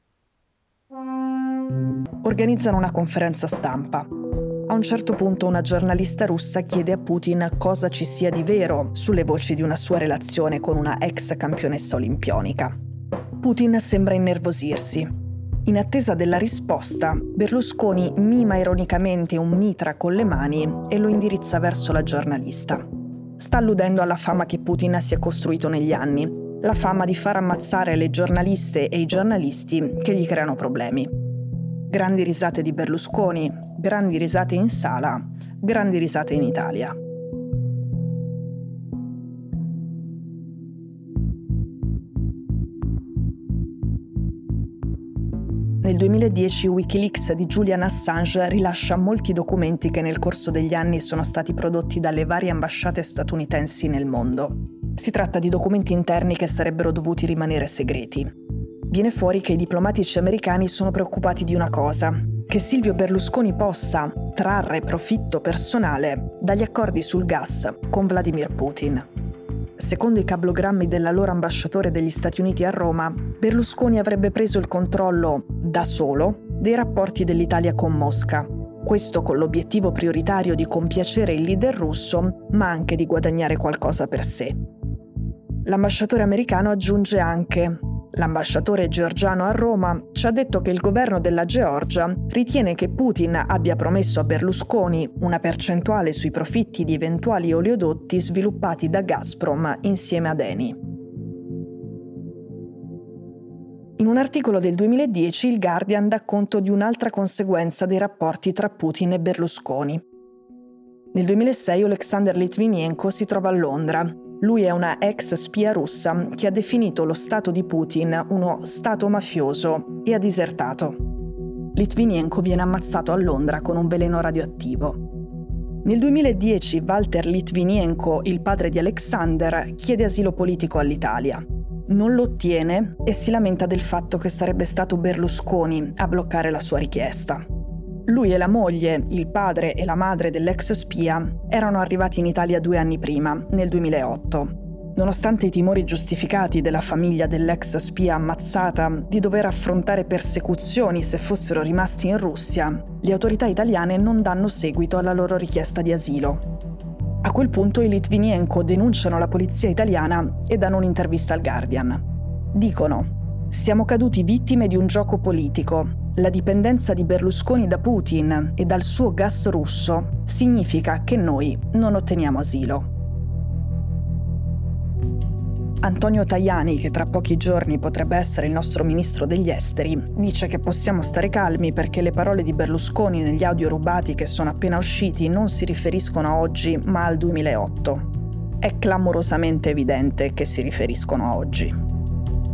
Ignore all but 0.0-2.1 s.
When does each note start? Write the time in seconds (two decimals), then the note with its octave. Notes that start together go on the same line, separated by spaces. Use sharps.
0.92 C4
1.70 C3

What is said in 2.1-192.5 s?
Organizzano una conferenza stampa. A un certo punto una giornalista russa chiede a Putin cosa ci sia di vero sulle voci di una sua relazione con una ex campionessa olimpionica. Putin sembra innervosirsi. In attesa della risposta, Berlusconi mima ironicamente un mitra con le mani e lo indirizza verso la giornalista. Sta alludendo alla fama che Putin si è costruito negli anni la fama di far ammazzare le giornaliste e i giornalisti che gli creano problemi. Grandi risate di Berlusconi, grandi risate in sala, grandi risate in Italia. Nel 2010 Wikileaks di Julian Assange rilascia molti documenti che nel corso degli anni sono stati prodotti dalle varie ambasciate statunitensi nel mondo. Si tratta di documenti interni che sarebbero dovuti rimanere segreti. Viene fuori che i diplomatici americani sono preoccupati di una cosa, che Silvio Berlusconi possa trarre profitto personale dagli accordi sul gas con Vladimir Putin. Secondo i cablogrammi dell'allora ambasciatore degli Stati Uniti a Roma, Berlusconi avrebbe preso il controllo, da solo, dei rapporti dell'Italia con Mosca, questo con l'obiettivo prioritario di compiacere il leader russo, ma anche di guadagnare qualcosa per sé. L'ambasciatore americano aggiunge anche L'ambasciatore georgiano a Roma ci ha detto che il governo della Georgia ritiene che Putin abbia promesso a Berlusconi una percentuale sui profitti di eventuali oleodotti sviluppati da Gazprom insieme ad Eni. In un articolo del 2010 il Guardian dà conto di un'altra conseguenza dei rapporti tra Putin e Berlusconi. Nel 2006 Alexander Litvinenko si trova a Londra lui è una ex spia russa che ha definito lo Stato di Putin uno Stato mafioso e ha disertato. Litvinenko viene ammazzato a Londra con un veleno radioattivo. Nel 2010 Walter Litvinenko, il padre di Alexander, chiede asilo politico all'Italia. Non lo ottiene e si lamenta del fatto che sarebbe stato Berlusconi a bloccare la sua richiesta. Lui e la moglie, il padre e la madre dell'ex spia erano arrivati in Italia due anni prima, nel 2008. Nonostante i timori giustificati della famiglia dell'ex spia ammazzata di dover affrontare persecuzioni se fossero rimasti in Russia, le autorità italiane non danno seguito alla loro richiesta di asilo. A quel punto i Litvinienko denunciano la polizia italiana e danno un'intervista al Guardian. Dicono: Siamo caduti vittime di un gioco politico La dipendenza di Berlusconi da Putin e dal suo gas russo significa che noi non otteniamo asilo. Antonio Tajani, che tra pochi giorni potrebbe essere il nostro ministro degli esteri, dice che possiamo stare calmi perché le parole di Berlusconi negli audio rubati che sono appena usciti non si riferiscono a oggi ma al 2008. È clamorosamente evidente che si riferiscono a oggi.